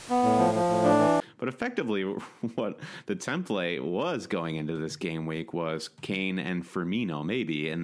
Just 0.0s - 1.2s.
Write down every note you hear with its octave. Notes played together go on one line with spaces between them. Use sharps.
B3
A2
F3
F3
A2
D4
E3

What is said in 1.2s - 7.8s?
But effectively, what the template was going into this game week was Kane and Firmino, maybe, and